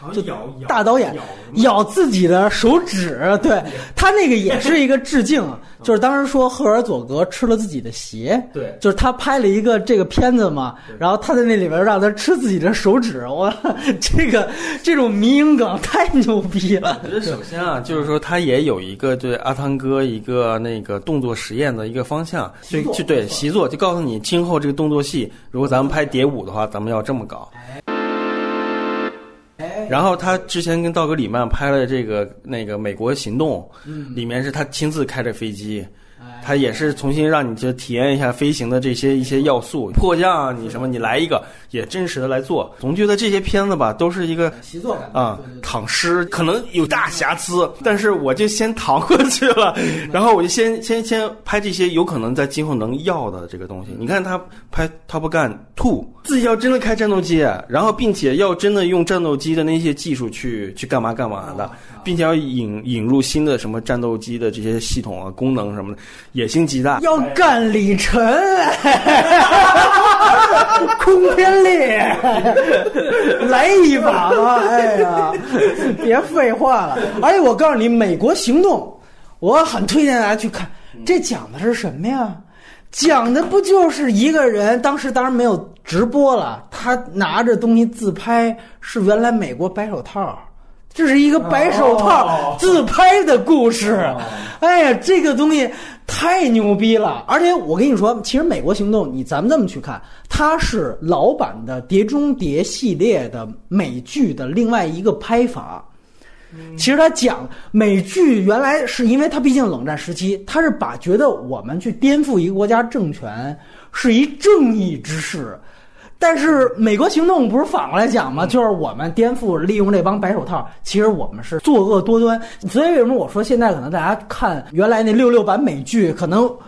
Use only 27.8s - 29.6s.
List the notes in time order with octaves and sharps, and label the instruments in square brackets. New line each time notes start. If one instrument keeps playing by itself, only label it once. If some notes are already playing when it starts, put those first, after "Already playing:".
[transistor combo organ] A3 C4 D4 D#4 F4 A4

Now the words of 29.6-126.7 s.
然后他之前跟道格里曼拍了这个那个《美国行动》，里面是他亲自开着飞机。他也是重新让你就体验一下飞行的这些一些要素，迫降啊你什么你来一个，也真实的来做。总觉得这些片子吧，都是一个习作啊，躺尸可能有大瑕疵，但是我就先躺过去了，然后我就先先先拍这些有可能在今后能要的这个东西。你看他 拍《Top Gun Two》，自己要真的开战斗机，然后并且要真的用战斗机的那些技术去去干嘛干嘛的，并且要引引入新的什么战斗机的这些系统啊、功能什么的，野心极大。要干李晨，空天猎，来一把吧！哎呀，别废话了。而且我告诉你，《美国行动》，我很推荐大家去看。这讲的是什么呀？讲的不就是一个人？当时当然没有直播了，他拿着东西自拍，是原来美国白手套。这是一个白手套自拍的故事，哎呀，这个东西太牛逼了！而且我跟你说，其实《美国行动》，你咱们这么去看，它是老版的《碟中谍》系列的美剧的另外一个拍法。其实他讲美剧原来是因为它毕竟冷战时期，他是把觉得我们去颠覆一个国家政权是一正义之事。但是美国行动不是反过来讲吗？就是我们颠覆，利用这帮白手套，其实我们是作恶多端。所以为什么我说现在可能大家看原来那六六版美剧，可能